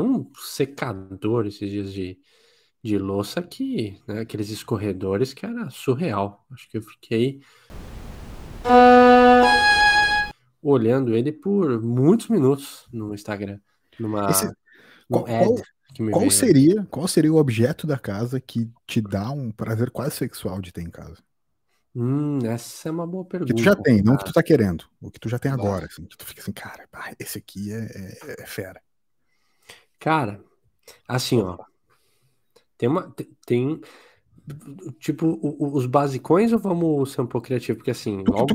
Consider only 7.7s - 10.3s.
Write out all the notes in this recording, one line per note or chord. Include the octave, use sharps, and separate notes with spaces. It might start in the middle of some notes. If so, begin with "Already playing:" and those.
B3
G#5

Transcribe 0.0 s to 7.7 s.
um secador esses dias de, de louça que, né, aqueles escorredores que era surreal. Acho que eu fiquei